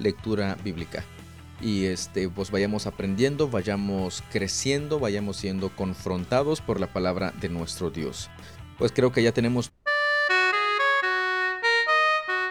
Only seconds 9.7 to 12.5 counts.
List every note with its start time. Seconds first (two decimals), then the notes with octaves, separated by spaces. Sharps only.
9.87 D5
10.30 F#4
10.53 G#4
10.79 C#5
11.03 F#4
11.63 A#4
11.88 D#5
12.28 F#4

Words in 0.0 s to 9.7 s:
lectura bíblica. Y este, pues vayamos aprendiendo, vayamos creciendo, vayamos siendo confrontados por la palabra de nuestro Dios. Pues creo que ya tenemos